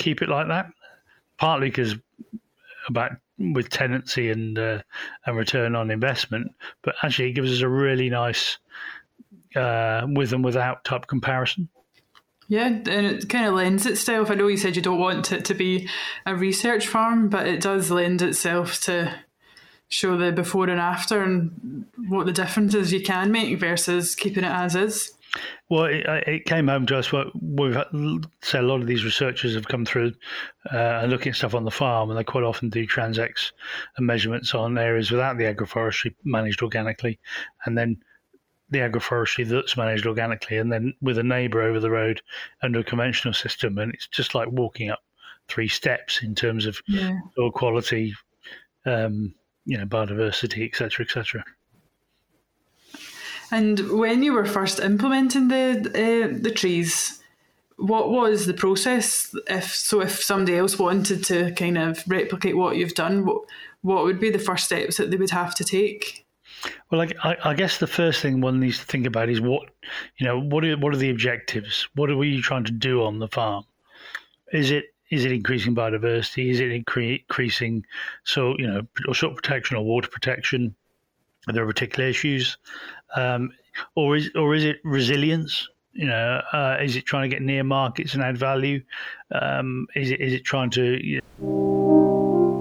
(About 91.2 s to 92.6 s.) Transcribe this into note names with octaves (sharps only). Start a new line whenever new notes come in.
C3 G3 C4 D#4
D#4
F4